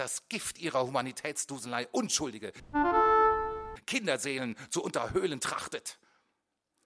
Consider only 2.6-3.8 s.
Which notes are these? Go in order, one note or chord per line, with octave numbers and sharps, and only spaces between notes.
D4
F4
A4